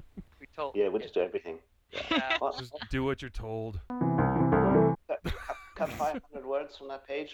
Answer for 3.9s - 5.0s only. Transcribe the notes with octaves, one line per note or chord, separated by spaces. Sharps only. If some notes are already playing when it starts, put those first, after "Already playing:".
Already playing: B3
C3 E3
C2
C3 E3
C2 A3
G3
C3 E3 A3